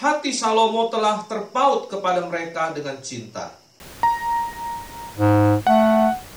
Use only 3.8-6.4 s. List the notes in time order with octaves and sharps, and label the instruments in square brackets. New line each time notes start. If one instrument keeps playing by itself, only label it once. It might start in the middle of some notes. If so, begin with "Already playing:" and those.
[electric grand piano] A#5
[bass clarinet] G#2
[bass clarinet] A3 [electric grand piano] F#5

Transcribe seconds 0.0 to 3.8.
Hati Salomo telah terpaut kepada mereka dengan cinta.